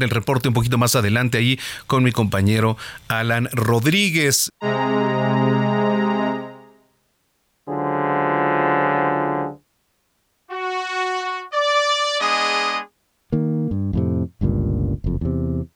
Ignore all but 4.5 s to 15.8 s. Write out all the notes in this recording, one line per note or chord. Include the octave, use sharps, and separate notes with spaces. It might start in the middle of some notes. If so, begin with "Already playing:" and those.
C3 G#3 A#5
C#2 D3 F#3 F4 G#4 C5
F#4
D5
G#3 B3 D4 G#4 D#5 D#6
D#3 A#3
G2
F2 A2 C3
G1 C#2 G2 A#2
F#1 F2
E2 C3